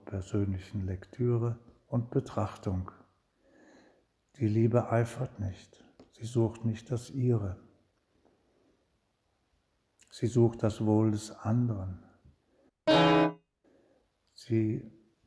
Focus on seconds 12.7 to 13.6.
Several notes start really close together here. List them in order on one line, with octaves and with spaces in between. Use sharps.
D#4 C#3 E3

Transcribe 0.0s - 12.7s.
persönlichen Lektüre und Betrachtung. Die Liebe eifert nicht, sie sucht nicht das ihre, sie sucht das Wohl des anderen,